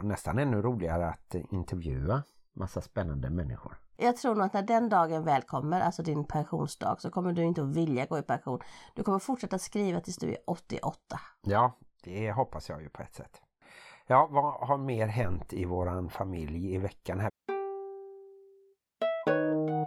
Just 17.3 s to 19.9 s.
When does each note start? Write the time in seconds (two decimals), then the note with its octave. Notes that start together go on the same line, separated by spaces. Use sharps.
17.49 G4
19.01 E5
19.27 D#3 B4 C#5
19.68 F#5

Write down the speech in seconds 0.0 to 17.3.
Och nästan ännu roligare att intervjua massa spännande människor. Jag tror nog att när den dagen väl kommer, alltså din pensionsdag, så kommer du inte att vilja gå i pension. Du kommer fortsätta skriva tills du är 88. Ja, det hoppas jag ju på ett sätt. Ja, vad har mer hänt i våran familj i veckan här?